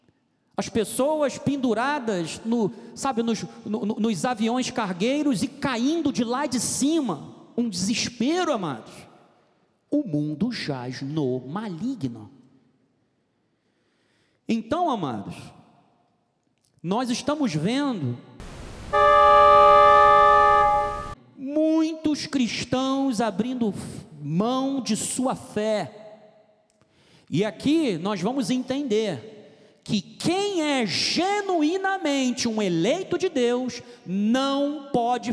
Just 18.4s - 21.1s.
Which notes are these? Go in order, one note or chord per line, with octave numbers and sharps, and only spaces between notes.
G#4 D5